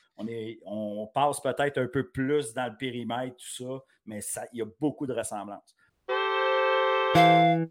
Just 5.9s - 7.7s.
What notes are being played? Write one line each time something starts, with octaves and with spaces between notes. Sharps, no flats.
G4 A4 C5
E3 F5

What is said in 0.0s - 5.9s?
On, est, on passe peut-être un peu plus dans le périmètre, tout ça, mais il y a beaucoup de ressemblances.